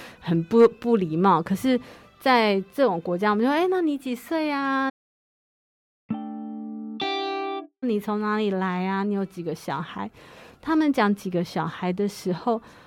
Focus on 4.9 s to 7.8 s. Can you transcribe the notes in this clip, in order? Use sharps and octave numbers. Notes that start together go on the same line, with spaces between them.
A3 D4 G5
D4 E4 G4 F#5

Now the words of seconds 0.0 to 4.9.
很不不礼貌，可是。在这种国家，我们就说：“哎，那你几岁啊？